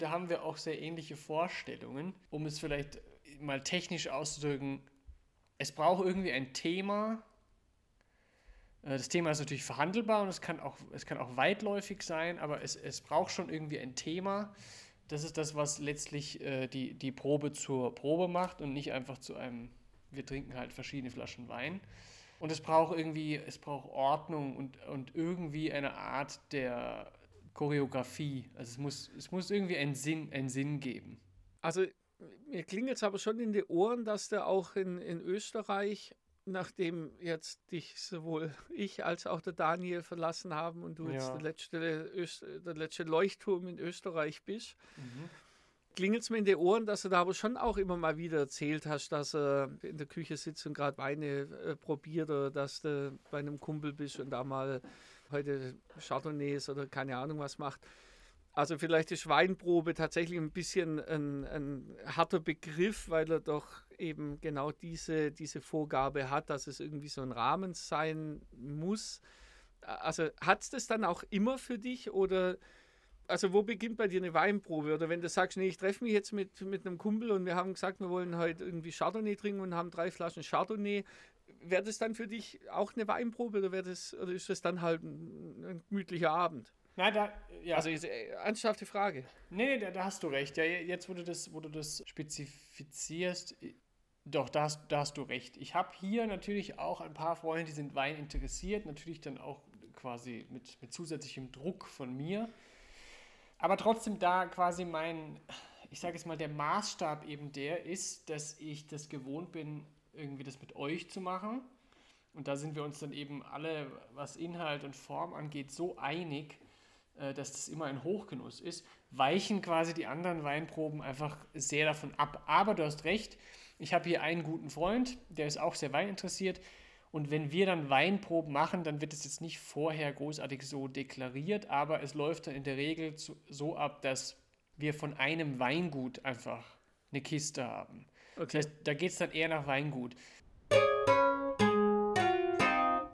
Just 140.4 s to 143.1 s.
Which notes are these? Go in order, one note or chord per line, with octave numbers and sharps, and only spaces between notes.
G#4 C#5 D5
C#4 B4
G#3 G#4
F4 F#4
C4 D#4 F4